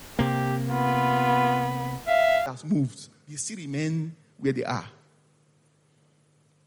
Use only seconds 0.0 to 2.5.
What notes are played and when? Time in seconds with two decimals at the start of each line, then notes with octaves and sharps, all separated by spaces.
0.19 C3 A#3 G4
0.71 B3 F4 B5
2.07 E5 F5